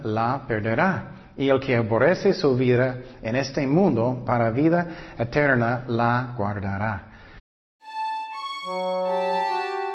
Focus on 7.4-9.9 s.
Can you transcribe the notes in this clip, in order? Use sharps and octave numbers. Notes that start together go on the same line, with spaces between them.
A5
C#6
F#3
G4 A5
F#4